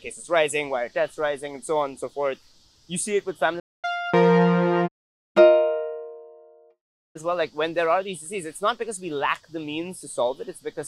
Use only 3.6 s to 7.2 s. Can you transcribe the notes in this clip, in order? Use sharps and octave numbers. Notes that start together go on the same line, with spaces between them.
F5
F3 A#4
F4 A#4 D#5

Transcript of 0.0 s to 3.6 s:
cases rising? Why are deaths rising? And so on and so forth you see it with famine